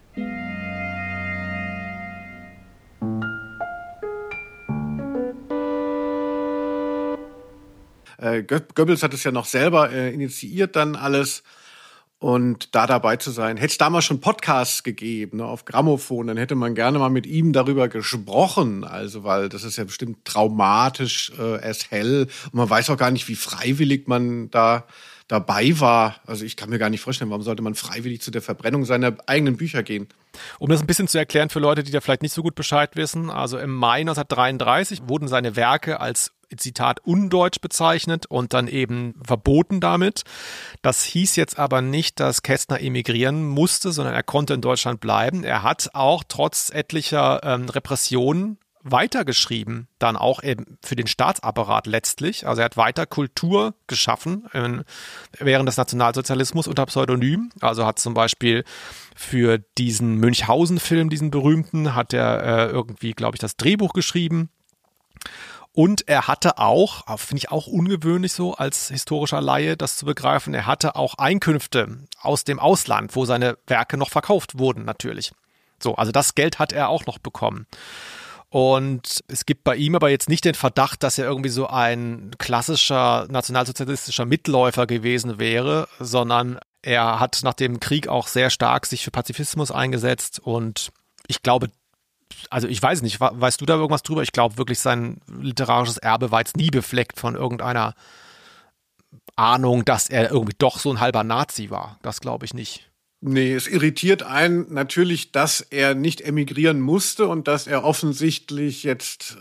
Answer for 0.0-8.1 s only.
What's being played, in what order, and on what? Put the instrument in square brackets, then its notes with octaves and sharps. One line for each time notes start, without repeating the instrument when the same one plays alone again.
[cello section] F#2 D#5 F5 [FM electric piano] G#3 B3
[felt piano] A2
F6
F5
G#4
D7
D2
C#4
B3
[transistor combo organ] D4 B4